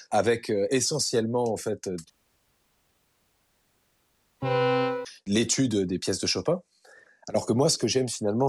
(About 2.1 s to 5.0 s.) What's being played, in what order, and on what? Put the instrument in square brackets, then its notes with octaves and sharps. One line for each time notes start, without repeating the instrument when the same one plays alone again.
[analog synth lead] C3 [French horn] C4 [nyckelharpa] B4